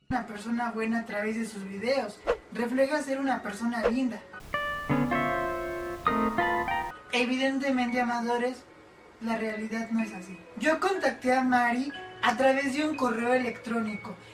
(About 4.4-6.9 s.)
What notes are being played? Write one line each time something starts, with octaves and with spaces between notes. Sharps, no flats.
D5
D3 B3 C#4
F4 C5 C#5 E5
A3 C4 D#4 A#4 D#6
F4 B4 A5 B5
G5 A#5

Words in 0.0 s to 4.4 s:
Una persona buena a través de sus videos. Refleja ser una persona linda.